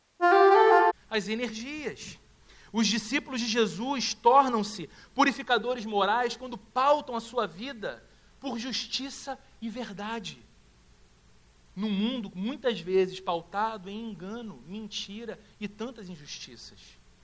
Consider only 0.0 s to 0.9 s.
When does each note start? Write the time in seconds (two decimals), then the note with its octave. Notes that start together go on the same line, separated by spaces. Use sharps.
0.22 F4
0.32 G4
0.50 G4
0.55 A4
0.71 F4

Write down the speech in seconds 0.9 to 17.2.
as energias. Os discípulos de Jesus tornam-se purificadores morais quando pautam a sua vida por justiça e verdade. Num mundo muitas vezes pautado em engano, mentira e tantas injustiças